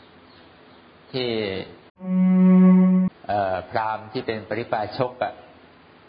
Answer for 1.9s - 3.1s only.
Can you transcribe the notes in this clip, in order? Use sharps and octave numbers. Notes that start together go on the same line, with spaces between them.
F#3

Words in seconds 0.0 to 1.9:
ที่